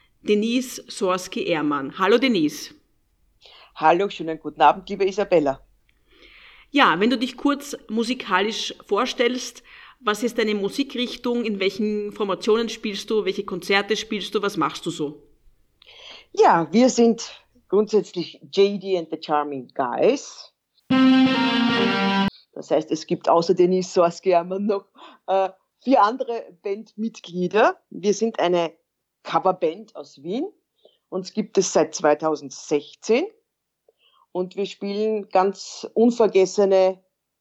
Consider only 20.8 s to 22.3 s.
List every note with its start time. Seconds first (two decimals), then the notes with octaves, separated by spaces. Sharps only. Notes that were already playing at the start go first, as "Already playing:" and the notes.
20.91 C4
21.26 C4
21.34 A#3
21.70 A#3
21.77 G3